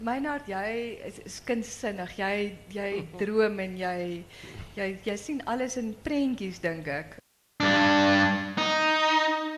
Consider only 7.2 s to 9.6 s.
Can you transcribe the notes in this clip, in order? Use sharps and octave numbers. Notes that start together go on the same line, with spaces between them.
G2 D4
D#4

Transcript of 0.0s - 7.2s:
Meinhard, jy is, is kindsinnig. Jy jy droom en jy sien alles in prentjies dink ek.